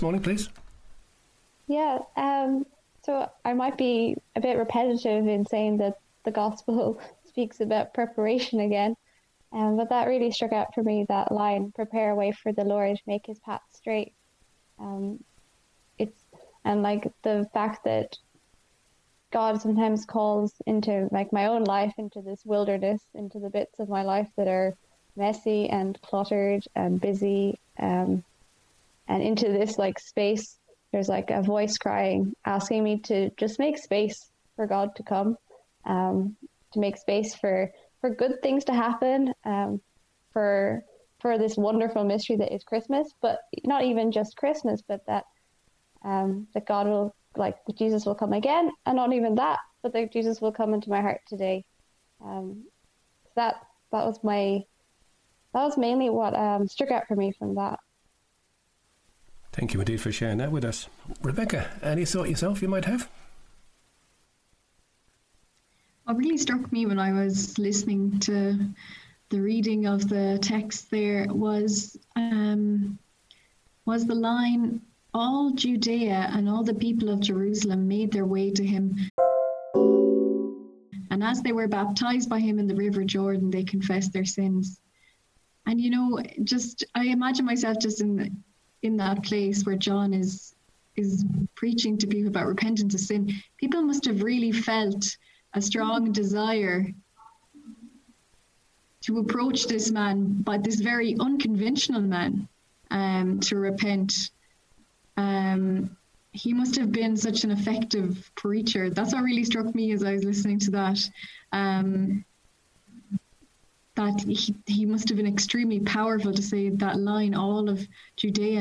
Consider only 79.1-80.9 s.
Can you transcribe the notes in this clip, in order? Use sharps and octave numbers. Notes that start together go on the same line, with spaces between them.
C5 E5 F5
A3 C#4 F#4 G4 B4 C#5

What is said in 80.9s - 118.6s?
and as they were baptized by him in the river Jordan, they confessed their sins. And you know, just I imagine myself just in in that place where John is is preaching to people about repentance of sin, people must have really felt a strong desire to approach this man, but this very unconventional man, um, to repent. Um, he must have been such an effective preacher. That's what really struck me as I was listening to that. Um, that he, he must have been extremely powerful to say that line all of Judea